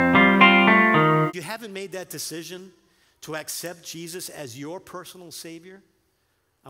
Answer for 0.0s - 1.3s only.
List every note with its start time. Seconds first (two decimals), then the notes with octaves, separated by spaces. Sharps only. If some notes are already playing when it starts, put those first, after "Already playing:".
Already playing: F2 C4
0.15 G3 F4
0.41 C4 F4
0.67 A3
0.94 D#3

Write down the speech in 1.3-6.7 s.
you haven't made that decision to accept Jesus as your personal Savior, I